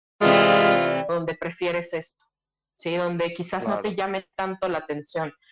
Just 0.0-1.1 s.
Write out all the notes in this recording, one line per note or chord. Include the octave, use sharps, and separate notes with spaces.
C3 E3 G#3 A3 F4 D5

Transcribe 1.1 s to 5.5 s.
Donde prefieres esto, ¿sí? Donde quizás no te llame tanto la atención.